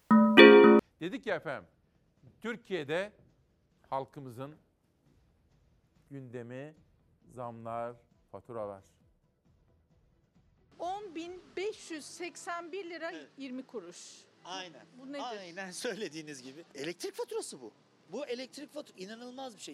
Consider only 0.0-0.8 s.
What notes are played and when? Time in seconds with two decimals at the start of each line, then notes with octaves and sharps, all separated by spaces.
0.11 A3
0.37 C#4 F4 G#4 C5
0.64 A3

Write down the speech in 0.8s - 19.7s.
Dedik ya efendim, Türkiye'de halkımızın gündemi zamlar, faturalar. 10.581 lira 20 kuruş. Aynen. Bu nedir? Aynen söylediğiniz gibi. Elektrik faturası bu. Bu elektrik faturası inanılmaz bir şey.